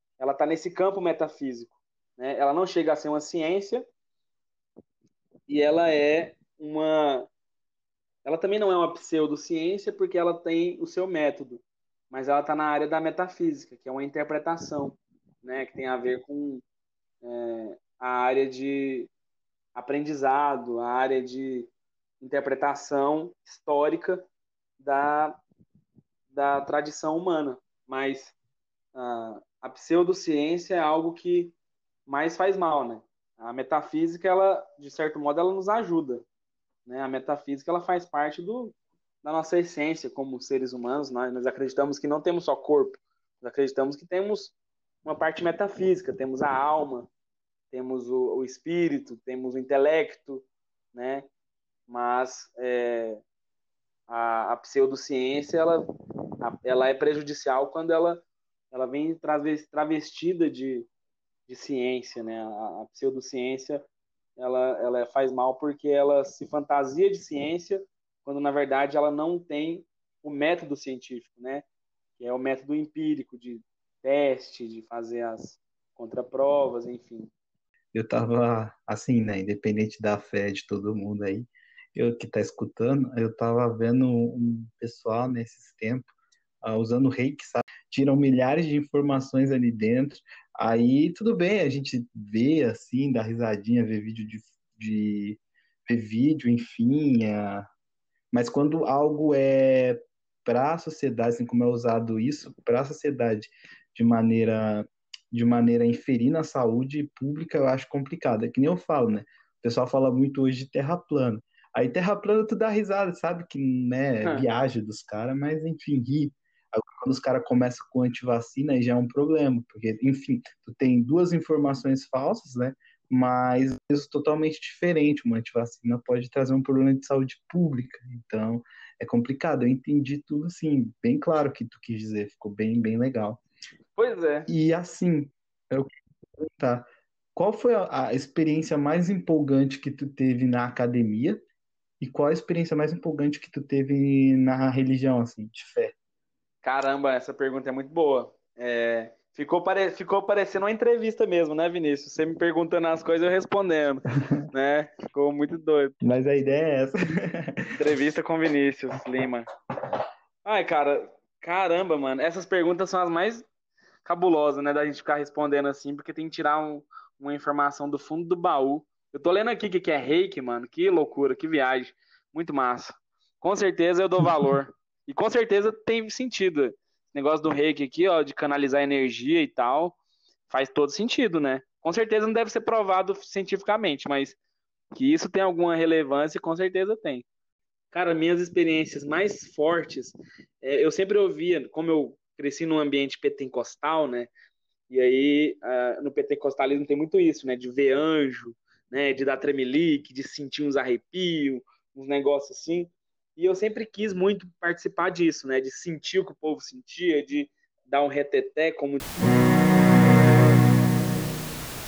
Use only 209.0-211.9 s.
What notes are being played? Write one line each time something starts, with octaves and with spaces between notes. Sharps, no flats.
B2 D#3 F#3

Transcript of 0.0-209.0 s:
ela está nesse campo metafísico. Né? Ela não chega a ser uma ciência e ela é uma. Ela também não é uma pseudociência porque ela tem o seu método, mas ela está na área da metafísica, que é uma interpretação, né? que tem a ver com é, a área de aprendizado, a área de interpretação histórica da, da tradição humana. Mas uh, a pseudociência é algo que mais faz mal, né? A metafísica, ela, de certo modo, ela nos ajuda. Né? A metafísica, ela faz parte do, da nossa essência como seres humanos. Nós, nós acreditamos que não temos só corpo, nós acreditamos que temos uma parte metafísica, temos a alma, temos o, o espírito, temos o intelecto, né? Mas é, a, a pseudociência, ela, a, ela é prejudicial quando ela, ela vem travestida de, de ciência, né? A, a pseudociência, ela, ela faz mal porque ela se fantasia de ciência, quando na verdade ela não tem o método científico, né? Que é o método empírico de teste, de fazer as contraprovas, enfim. Eu tava assim, né? Independente da fé de todo mundo aí, eu que tá escutando, eu tava vendo um pessoal nesses tempos uh, usando reiki, sabe? Tiram milhares de informações ali dentro. Aí tudo bem, a gente vê assim, dá risadinha, vê vídeo de, de ver vídeo, enfim. Uh, mas quando algo é para a sociedade, assim como é usado isso para a sociedade de maneira de maneira a inferir na saúde pública, eu acho complicado. É que nem eu falo, né? O pessoal fala muito hoje de terra plana. Aí terra plana tu dá risada, sabe? Que né, é viagem dos caras, mas enfim, ri. Quando os caras começam com antivacina, aí já é um problema, porque, enfim, tu tem duas informações falsas, né? Mas isso totalmente diferente. Uma antivacina pode trazer um problema de saúde pública. Então, é complicado. Eu entendi tudo, assim, bem claro o que tu quis dizer. Ficou bem, bem legal. Pois é. E assim, eu quero perguntar, qual foi a, a experiência mais empolgante que tu teve na academia e qual a experiência mais empolgante que tu teve na religião, assim, de fé? Caramba, essa pergunta é muito boa. É, ficou, pare... ficou parecendo uma entrevista mesmo, né, Vinícius? Você me perguntando as coisas, eu respondendo, né? Ficou muito doido. Mas a ideia é essa. entrevista com Vinícius Lima. Ai, cara, caramba, mano. Essas perguntas são as mais cabulosas, né, da gente ficar respondendo assim, porque tem que tirar um, uma informação do fundo do baú eu tô lendo aqui que, que é reiki, mano. Que loucura, que viagem. Muito massa. Com certeza eu dou valor. e com certeza tem sentido. Esse negócio do reiki aqui, ó, de canalizar energia e tal, faz todo sentido, né? Com certeza não deve ser provado cientificamente, mas que isso tem alguma relevância, com certeza tem. Cara, minhas experiências mais fortes, é, eu sempre ouvia, como eu cresci num ambiente pentecostal, né? E aí, uh, no pentecostalismo tem muito isso, né? De ver anjo, né, de dar tremelique, de sentir uns arrepios, uns negócios assim. E eu sempre quis muito participar disso, né, de sentir o que o povo sentia, de dar um reteté, como